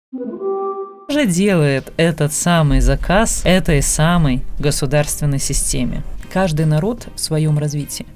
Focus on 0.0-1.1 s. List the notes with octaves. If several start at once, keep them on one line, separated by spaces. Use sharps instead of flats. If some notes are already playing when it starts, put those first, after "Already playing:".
C4
B4
A3
F4
G4